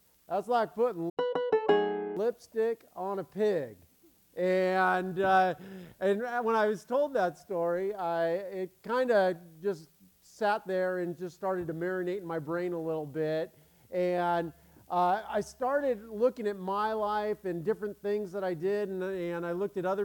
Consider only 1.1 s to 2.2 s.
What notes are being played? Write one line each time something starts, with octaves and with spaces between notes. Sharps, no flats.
B4
B4
A4
F#3 A3 D#4 G#4